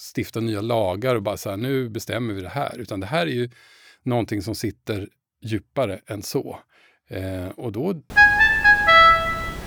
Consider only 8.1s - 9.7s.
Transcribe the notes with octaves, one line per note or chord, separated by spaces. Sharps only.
G#5
A5
G#5
E5